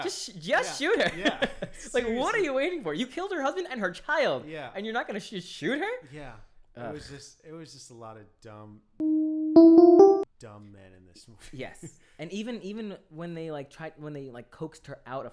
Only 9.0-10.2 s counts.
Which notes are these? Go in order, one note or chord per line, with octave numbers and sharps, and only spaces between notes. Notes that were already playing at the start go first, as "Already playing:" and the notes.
Already playing: D#4
E4
F4
G4